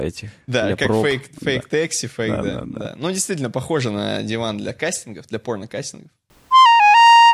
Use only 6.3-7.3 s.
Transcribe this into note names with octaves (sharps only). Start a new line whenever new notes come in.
C6
A#5
G#5
A#5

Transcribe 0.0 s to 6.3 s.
этих. Да, для как проб. фейк, фейк да. такси, фейк, да, да, да, да. Ну, действительно, похоже на диван для кастингов, для порно-кастингов.